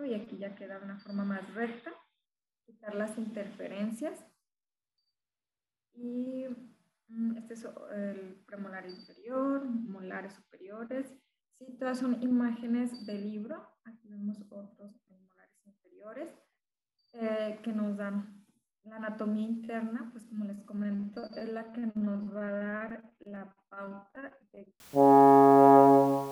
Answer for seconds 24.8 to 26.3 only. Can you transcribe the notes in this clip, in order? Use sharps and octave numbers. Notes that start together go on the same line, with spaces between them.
C#3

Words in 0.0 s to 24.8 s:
y aquí ya queda una forma más recta. Quitar las interferencias y mm, este es el premolar inferior, molares superiores. Sí, todas son imágenes del libro. Aquí vemos otros premolares inferiores eh, que nos dan la anatomía interna, pues como les comento, es la que nos va a dar la pauta de